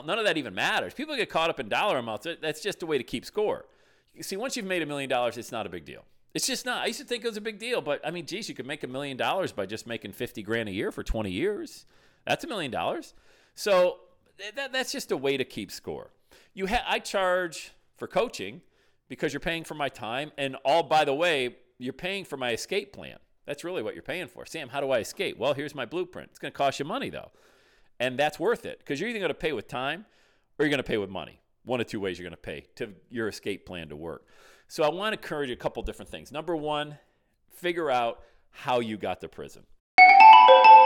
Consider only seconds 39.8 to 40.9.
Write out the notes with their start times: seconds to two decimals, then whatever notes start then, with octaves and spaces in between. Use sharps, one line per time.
39.98 F#5
40.09 G5
40.20 A5
40.33 B5
40.48 C5
40.64 A5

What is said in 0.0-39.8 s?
None of that even matters. People get caught up in dollar amounts. That's just a way to keep score. You see, once you've made a million dollars, it's not a big deal. It's just not. I used to think it was a big deal, but I mean, geez, you could make a million dollars by just making 50 grand a year for 20 years. That's a million dollars. So that, that's just a way to keep score. You ha- I charge for coaching because you're paying for my time. And all, by the way, you're paying for my escape plan. That's really what you're paying for. Sam, how do I escape? Well, here's my blueprint. It's going to cost you money though. And that's worth it because you're either going to pay with time or you're going to pay with money. One of two ways you're going to pay to your escape plan to work. So I want to encourage a couple different things. Number one, figure out how you got to prison.